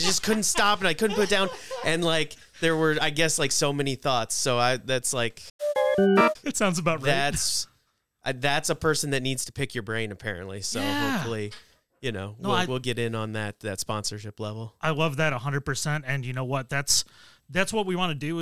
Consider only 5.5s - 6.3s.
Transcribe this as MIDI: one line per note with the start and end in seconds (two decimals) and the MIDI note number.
5.61 5.71 74
5.76 5.94 72
5.76 6.04 74
5.76 5.94 80
5.98 6.20 55
5.98 6.20 67
5.98 6.20 78
6.17 6.27 58
6.17 6.27 64
6.17 6.27 74
6.17 6.32 75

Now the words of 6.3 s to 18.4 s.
It sounds about right. that's uh, that's a person that needs to pick your brain apparently so Yeah. hopefully you know No, we'll, I- we'll get in on that that sponsorship level I love that 100% and you know what that's that's what we want to do